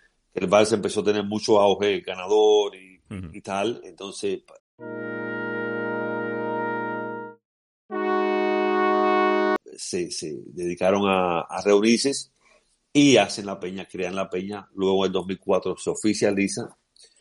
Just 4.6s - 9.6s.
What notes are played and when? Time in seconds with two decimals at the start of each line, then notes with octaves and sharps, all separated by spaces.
4.80 A#2 G#3 D#4 A#4
7.91 G#3 D#4 F#4